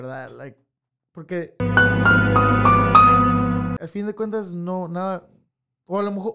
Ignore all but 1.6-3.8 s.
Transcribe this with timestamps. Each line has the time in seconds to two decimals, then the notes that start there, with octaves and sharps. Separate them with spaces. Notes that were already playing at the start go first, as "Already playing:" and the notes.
Already playing: G#1 G#2 F3 B3
1.77 F#6
2.05 F6
2.36 D#6
2.65 D6
2.95 D#6